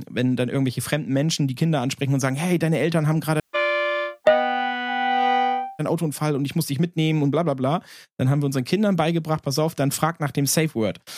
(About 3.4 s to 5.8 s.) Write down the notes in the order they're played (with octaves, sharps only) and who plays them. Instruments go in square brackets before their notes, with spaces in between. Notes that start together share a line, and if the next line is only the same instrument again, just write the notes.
[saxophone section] F4 D5
[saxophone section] B3 [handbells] D#5 [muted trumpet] G5
[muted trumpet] G5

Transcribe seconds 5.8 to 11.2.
einen Autounfall und ich muss dich mitnehmen und bla bla bla, dann haben wir unseren Kindern beigebracht, pass auf, dann frag nach dem Safe Word.